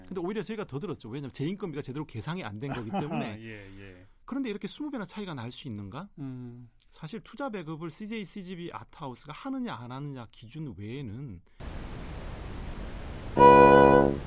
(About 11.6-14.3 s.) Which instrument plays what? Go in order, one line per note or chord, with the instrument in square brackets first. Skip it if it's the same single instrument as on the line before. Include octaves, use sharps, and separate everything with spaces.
[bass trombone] C#2 [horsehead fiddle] B4